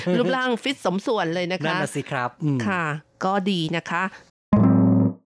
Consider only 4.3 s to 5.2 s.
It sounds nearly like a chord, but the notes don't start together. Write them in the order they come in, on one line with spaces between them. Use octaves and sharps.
G#3 A2 F#3 C4